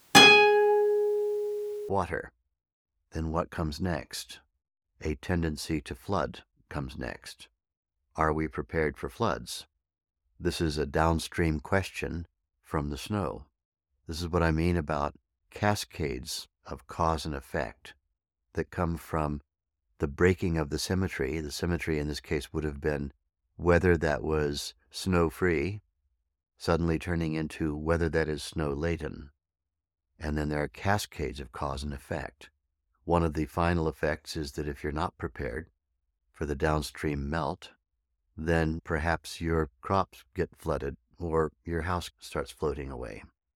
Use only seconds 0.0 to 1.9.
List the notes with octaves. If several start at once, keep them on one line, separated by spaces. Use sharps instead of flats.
G#4 G#5